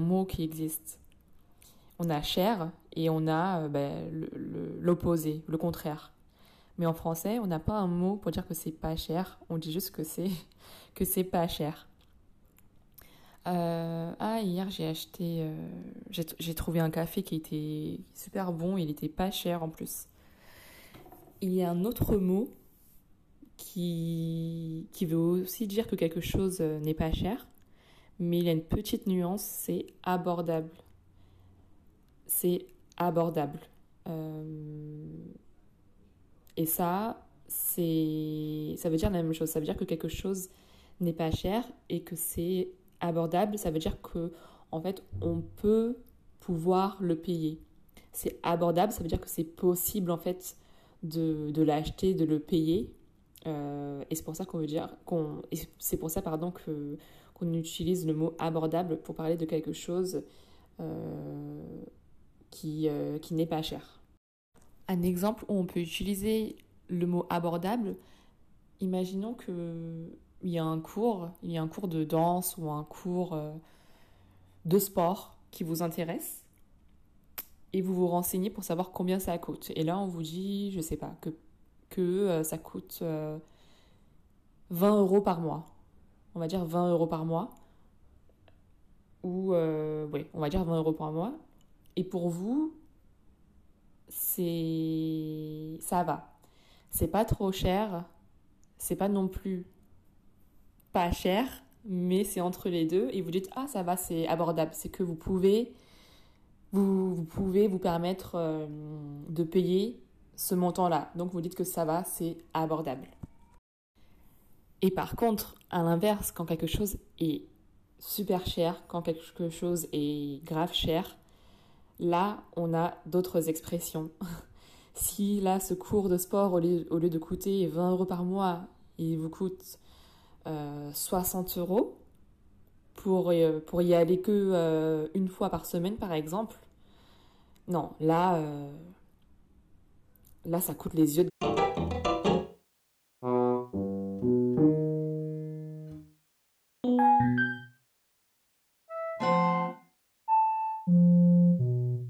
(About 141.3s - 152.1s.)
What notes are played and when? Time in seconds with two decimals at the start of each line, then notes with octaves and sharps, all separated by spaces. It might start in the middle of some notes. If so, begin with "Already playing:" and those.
141.42 A2 D3 F4
141.57 G4 A#4 B4 E5 G5 G#5
141.77 E2
141.91 B3
142.05 E4 F4 B4 D5
142.25 D2 F3 C#4 G#4 A#4 G#5
143.23 B2
143.73 G2
144.22 B2
144.57 D#3
146.84 B3
146.99 G#5
147.20 B2
147.38 G6
148.90 E5
149.20 F3 A3 C4 F#5 A5 C6
150.28 A5
150.87 F3
151.59 B2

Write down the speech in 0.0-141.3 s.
mot qui existe. On a cher et on a euh, ben, l'opposé, le, contraire. Mais en français, on n'a pas un mot pour dire que c'est pas cher. On dit juste que c'est que c'est pas cher. Euh, ah, hier j'ai acheté, euh, j'ai trouvé un café qui était super bon. Il était pas cher en plus. Il y a un autre mot qui qui veut aussi dire que quelque chose n'est pas cher mais il y a une petite nuance, c'est abordable. C'est abordable. Euh, et ça, c'est, ça veut dire la même chose. Ça veut dire que quelque chose n'est pas cher et que c'est abordable. Ça veut dire que, en fait, on peut pouvoir le payer. C'est abordable, ça veut dire que c'est possible, en fait, de, de l'acheter, de le payer. Euh, et c'est pour ça qu'on veut dire qu'on, c'est pour ça, pardon, que qu'on utilise le mot abordable pour parler de quelque chose euh, qui, euh, qui n'est pas cher. Un exemple où on peut utiliser le mot abordable, imaginons qu'il y a un cours, il y a un cours de danse ou un cours de sport qui vous intéresse et vous vous renseignez pour savoir combien ça coûte. Et là, on vous dit, je sais pas, que, que ça coûte 20 euros par mois on va dire 20 euros par mois. Ou, euh, oui, on va dire 20 euros par mois. Et pour vous, c'est. Ça va. C'est pas trop cher. C'est pas non plus pas cher, mais c'est entre les deux. Et vous dites, ah, ça va, c'est abordable. C'est que vous pouvez. Vous, vous pouvez vous permettre euh, de payer ce montant-là. Donc vous dites que ça va, c'est abordable. Et par contre, à l'inverse, quand quelque chose est super cher, quand quelque chose est grave cher, là, on a d'autres expressions. si là, ce cours de sport, au lieu, de coûter 20 euros par mois, il vous coûte 60 euh, euros pour, euh, pour y aller que euh, une fois par semaine, par exemple, non, là, là, ça coûte les yeux de